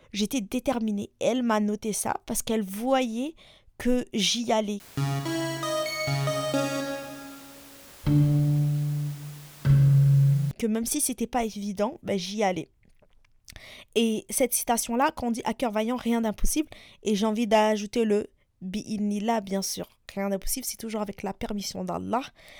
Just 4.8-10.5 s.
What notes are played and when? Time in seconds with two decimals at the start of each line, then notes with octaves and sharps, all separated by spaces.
4.97 C#3
5.25 E4
5.63 D#5
5.86 C#7
6.07 C#3
6.27 D#5
6.54 C#4
8.06 D3
9.65 C#3 E3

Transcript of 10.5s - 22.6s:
Que même si c'était pas évident, ben, j'y allais. Et cette citation-là, quand on dit à cœur vaillant, rien d'impossible, et j'ai envie d'ajouter le bi'inillah, bien sûr. Rien d'impossible, c'est toujours avec la permission d'Allah.